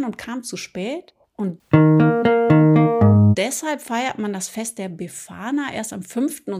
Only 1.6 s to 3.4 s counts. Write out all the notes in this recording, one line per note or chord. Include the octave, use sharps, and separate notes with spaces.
D#3
A#3
A#3
D#3
A#3
G#2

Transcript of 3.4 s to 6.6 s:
deshalb feiert man das Fest der Befana erst am 5. und